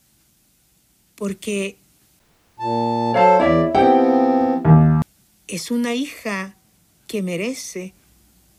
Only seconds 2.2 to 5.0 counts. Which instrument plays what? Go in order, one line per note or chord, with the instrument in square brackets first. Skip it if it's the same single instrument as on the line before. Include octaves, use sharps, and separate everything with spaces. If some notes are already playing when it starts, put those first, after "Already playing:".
[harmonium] A#2 A5
[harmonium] F#3 A4 C5 [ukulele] C#5 F5 A5
[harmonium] E2 D5 [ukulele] E4 C#5 E5
[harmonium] F3 B3 C4 [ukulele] E4 G4 F#5 [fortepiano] G5
[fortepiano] D#2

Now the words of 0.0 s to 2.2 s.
porque